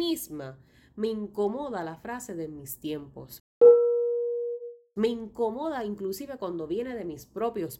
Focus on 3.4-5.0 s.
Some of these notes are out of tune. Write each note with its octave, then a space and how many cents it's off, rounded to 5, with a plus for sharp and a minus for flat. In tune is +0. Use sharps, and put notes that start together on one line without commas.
A#4 +35